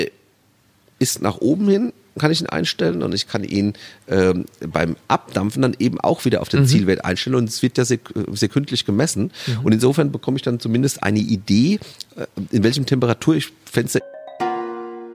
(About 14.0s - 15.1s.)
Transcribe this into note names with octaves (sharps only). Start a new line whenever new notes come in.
C#5
D#5
F5
A#3 F4 B4 F#5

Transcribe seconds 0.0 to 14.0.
er ist nach oben hin, kann ich ihn einstellen und ich kann ihn ähm, beim Abdampfen dann eben auch wieder auf Mhm. den Zielwert einstellen und es wird ja sek sekündlich gemessen Mhm. und insofern bekomme ich dann zumindest eine Idee, äh, in welchem Temperaturfenster